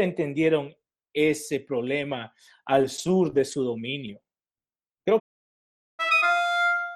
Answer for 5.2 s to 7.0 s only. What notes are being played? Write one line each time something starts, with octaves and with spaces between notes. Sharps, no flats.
E5
D#6
F5